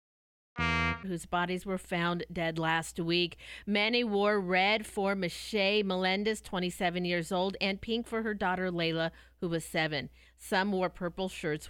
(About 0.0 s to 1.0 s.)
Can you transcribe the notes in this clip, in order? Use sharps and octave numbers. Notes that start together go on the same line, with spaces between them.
E2 A#3